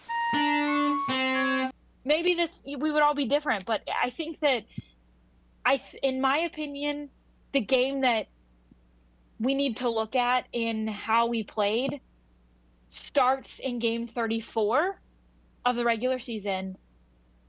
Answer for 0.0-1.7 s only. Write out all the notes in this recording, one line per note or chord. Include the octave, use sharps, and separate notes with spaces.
A#5
D4
C#6
C4
C#5